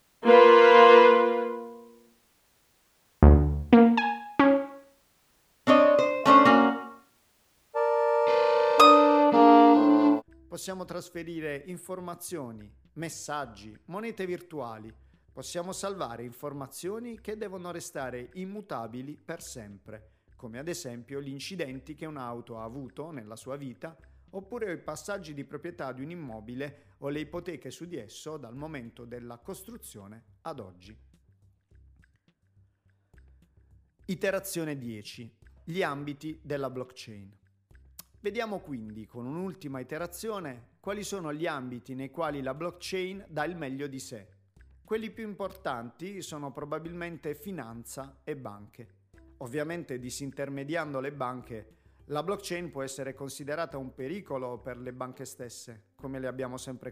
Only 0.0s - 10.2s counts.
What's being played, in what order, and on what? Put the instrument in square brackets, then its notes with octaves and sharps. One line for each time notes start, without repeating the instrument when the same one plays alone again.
[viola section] A#3 F4 B4
[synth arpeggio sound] D2
A#3
G#5
C#4
[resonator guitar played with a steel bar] C4 D4 C#5 D#5
C5
A3 C#4 D4 C5
A#3 C#4 F#4
[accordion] A#4 D5 A5
[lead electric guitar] B4 C5
[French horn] D4 [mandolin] D#6
[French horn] A#3 [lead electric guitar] D4 [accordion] G#4
[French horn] A2 [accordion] C5